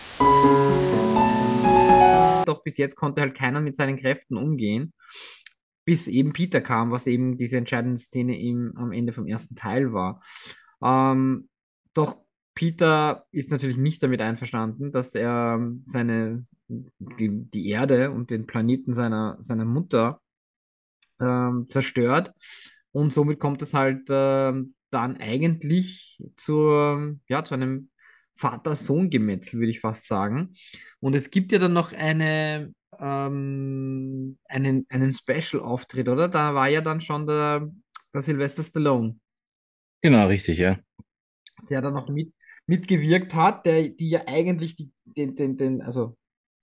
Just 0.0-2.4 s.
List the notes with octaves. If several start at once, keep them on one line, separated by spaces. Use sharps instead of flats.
C#3 B5
C#3
F#3
A2
B2 A5
B2
F#3 G#5
A5
F#3 G#5
F#5
E3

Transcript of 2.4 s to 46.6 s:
Doch bis jetzt konnte halt keiner mit seinen Kräften umgehen. Bis eben Peter kam, was eben diese entscheidende Szene im, am Ende vom ersten Teil war. Ähm, doch Peter ist natürlich nicht damit einverstanden, dass er ähm, seine, die, die Erde und den Planeten seiner, seiner Mutter ähm, zerstört. Und somit kommt es halt ähm, dann eigentlich zur, ja, zu einem Vater-Sohn-Gemetzel, würde ich fast sagen. Und es gibt ja dann noch eine, ähm, einen, einen Special-Auftritt, oder? Da war ja dann schon der, der Sylvester Stallone Genau, richtig, ja. der da noch mit, mitgewirkt hat, der, die ja eigentlich die, den, den, den, also